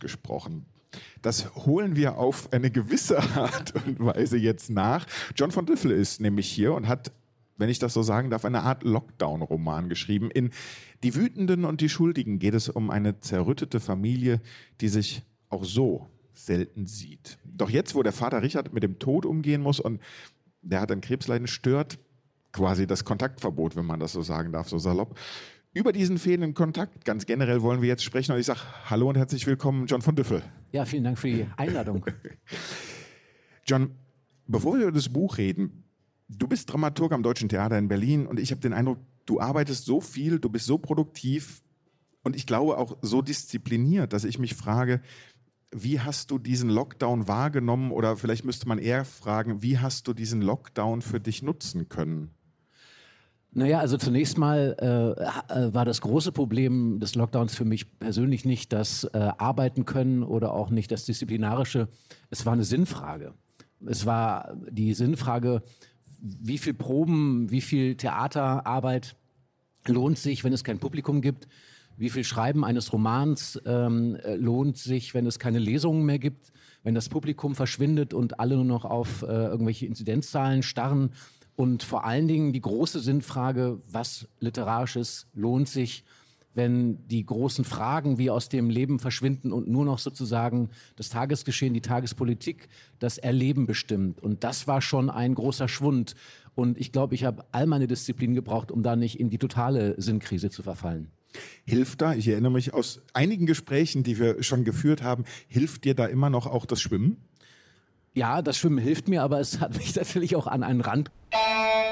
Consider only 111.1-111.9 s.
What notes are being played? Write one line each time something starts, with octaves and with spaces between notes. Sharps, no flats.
E5 A5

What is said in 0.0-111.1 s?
gesprochen. Das holen wir auf eine gewisse Art und Weise jetzt nach. John von Düffel ist nämlich hier und hat wenn ich das so sagen darf, eine Art Lockdown-Roman geschrieben. In Die Wütenden und die Schuldigen geht es um eine zerrüttete Familie, die sich auch so selten sieht. Doch jetzt, wo der Vater Richard mit dem Tod umgehen muss und der hat ein Krebsleiden, stört quasi das Kontaktverbot, wenn man das so sagen darf, so salopp. Über diesen fehlenden Kontakt ganz generell wollen wir jetzt sprechen und ich sage Hallo und herzlich willkommen, John von Düffel. Ja, vielen Dank für die Einladung. John, bevor wir über das Buch reden, du bist Dramaturg am Deutschen Theater in Berlin und ich habe den Eindruck, du arbeitest so viel, du bist so produktiv und ich glaube auch so diszipliniert, dass ich mich frage, wie hast du diesen Lockdown wahrgenommen oder vielleicht müsste man eher fragen, wie hast du diesen Lockdown für dich nutzen können? Naja, also zunächst mal äh, äh, war das große Problem des Lockdowns für mich persönlich nicht das äh, Arbeiten können oder auch nicht das Disziplinarische. Es war eine Sinnfrage. Es war die Sinnfrage, wie viel Proben, wie viel Theaterarbeit lohnt sich, wenn es kein Publikum gibt? Wie viel Schreiben eines Romans ähm, äh, lohnt sich, wenn es keine Lesungen mehr gibt, wenn das Publikum verschwindet und alle nur noch auf äh, irgendwelche Inzidenzzahlen starren? Und vor allen Dingen die große Sinnfrage, was literarisches lohnt sich, wenn die großen Fragen wie aus dem Leben verschwinden und nur noch sozusagen das Tagesgeschehen, die Tagespolitik, das Erleben bestimmt. Und das war schon ein großer Schwund. Und ich glaube, ich habe all meine Disziplinen gebraucht, um da nicht in die totale Sinnkrise zu verfallen. Hilft da, ich erinnere mich aus einigen Gesprächen, die wir schon geführt haben, hilft dir da immer noch auch das Schwimmen? Ja, das Schwimmen hilft mir, aber es hat mich natürlich auch an einen Rand